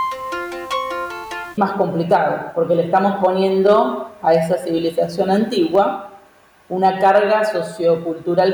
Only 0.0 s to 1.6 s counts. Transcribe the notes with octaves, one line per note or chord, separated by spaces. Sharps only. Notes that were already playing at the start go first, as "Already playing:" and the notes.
Already playing: C6
C4
F4
C4
C4 C#6
F4
A4
F4